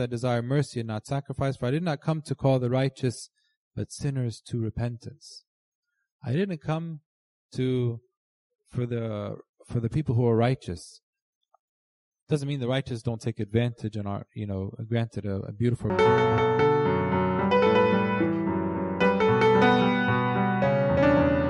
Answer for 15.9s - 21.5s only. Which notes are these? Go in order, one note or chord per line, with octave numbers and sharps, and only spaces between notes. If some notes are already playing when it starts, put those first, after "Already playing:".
Already playing: G2 F#3
A4
B2
A4
B2
A4
D3 A4
F#2
F#2
G3
B4
A2 A4
B4
G3
E3
F#2
F#2
G3 B4
A4
B2
A4
G3
B3
G3
B2
G3
C#3 C#4
E2
C#4
D4
E2